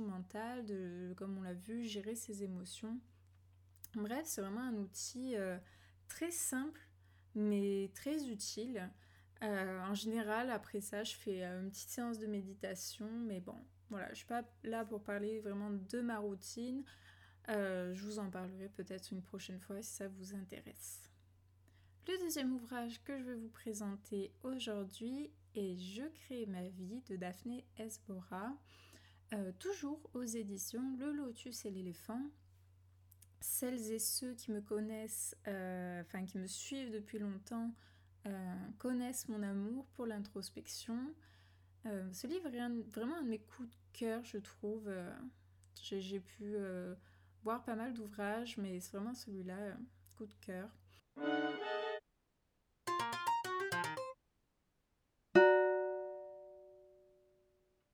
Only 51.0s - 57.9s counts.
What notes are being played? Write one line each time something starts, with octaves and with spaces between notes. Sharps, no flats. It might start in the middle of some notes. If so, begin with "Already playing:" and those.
D3 D#4 F#5
G#4 A4 D#5 F#5 A5
F4
A#3
F4
A#5
F#4
G4
F3
D#3
C5
F#4 D5 A#5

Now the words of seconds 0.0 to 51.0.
mental, de, comme on l'a vu, gérer ses émotions. Bref, c'est vraiment un outil euh, très simple, mais très utile. Euh, en général, après ça, je fais une petite séance de méditation, mais bon, voilà, je ne suis pas là pour parler vraiment de ma routine. je vous en parlerai peut-être une prochaine fois si ça vous intéresse. Le deuxième ouvrage que je vais vous présenter aujourd'hui et Je crée ma vie de Daphné Esbora, euh, toujours aux éditions Le Lotus et l'éléphant. Celles et ceux qui me connaissent, euh, enfin qui me suivent depuis longtemps, euh, connaissent mon amour pour l'introspection. ce livre est vraiment un de mes coups de cœur, je trouve. J'ai pu voir pas mal d'ouvrages, mais c'est vraiment celui-là, coup de cœur.